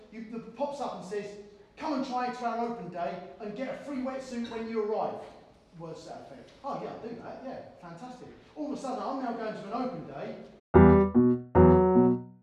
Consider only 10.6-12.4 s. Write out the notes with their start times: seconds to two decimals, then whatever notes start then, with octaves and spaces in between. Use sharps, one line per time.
10.74 E2 G3
11.15 B2
11.55 E2 F#3
11.95 B2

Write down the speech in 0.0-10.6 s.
you, pops up and says, come and try it to our open day and get a free wetsuit when you arrive. Effect. Oh yeah, I'll do that, yeah, fantastic. All of a sudden, I'm now going to an open day